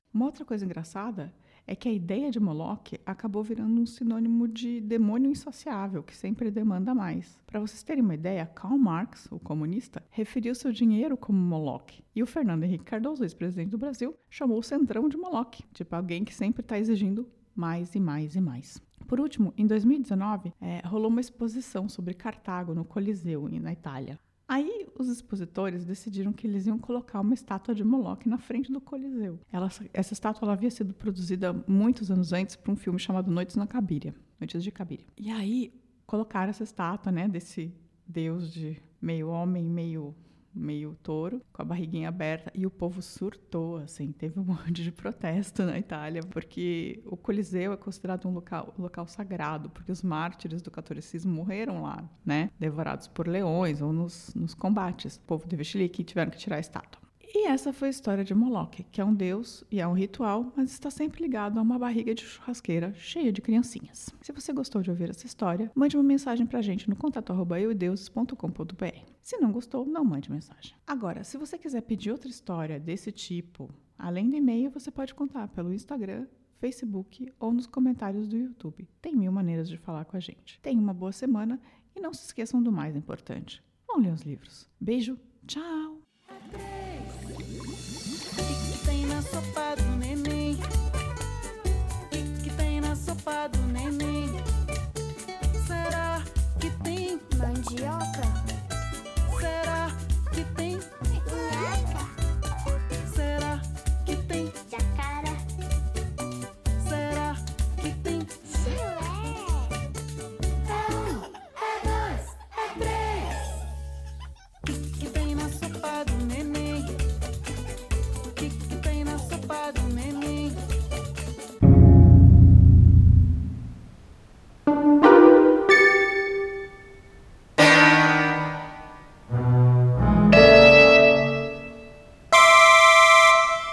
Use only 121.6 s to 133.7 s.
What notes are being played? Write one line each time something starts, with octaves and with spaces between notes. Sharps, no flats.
D#1 B1 F2 C#3
D4
D#4 F4 G4 A#4 B4
G4 A6 C#7
D#3 B3 D4
B2
A#1 E3 G#3
C#3 A#3 A4 D5 E5
E5 C6 D6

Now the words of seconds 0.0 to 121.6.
Uma outra coisa engraçada é que a ideia de Moloch acabou virando um sinônimo de demônio insaciável, que sempre demanda mais. Para vocês terem uma ideia, Karl Marx, o comunista, referiu seu dinheiro como Moloch. E o Fernando Henrique Cardoso, ex-presidente do Brasil, chamou o Centrão de Moloch, tipo alguém que sempre está exigindo mais e mais e mais. Por último, em 2019, é, rolou uma exposição sobre Cartago no Coliseu, na Itália. Aí os expositores decidiram que eles iam colocar uma estátua de Moloch na frente do Coliseu. Ela, essa estátua havia sido produzida muitos anos antes para um filme chamado Noites na Cabíria, Noites de Cabíria. E aí colocaram essa estátua, né, desse deus de meio homem, meio meio touro, com a barriguinha aberta, e o povo surtou, assim, teve um monte de protesto na Itália, porque o Coliseu é considerado um local, local sagrado, porque os mártires do catolicismo morreram lá, né, devorados por leões ou nos, nos combates. O povo de Vestilique tiveram que tirar a estátua. E essa foi a história de Moloch, que é um deus e é um ritual, mas está sempre ligado a uma barriga de churrasqueira cheia de criancinhas. Se você gostou de ouvir essa história, mande uma mensagem pra gente no contato eudeuses.com.br. Se não gostou, não mande mensagem. Agora, se você quiser pedir outra história desse tipo, além do e-mail, você pode contar pelo Instagram Facebook ou nos comentários do YouTube. Tem mil maneiras de falar com a gente. Tenha uma boa semana e não se esqueçam do mais importante. Vão ler os livros. Beijo, tchau! O que tem na sopa do neném? O que tem na sopa do neném?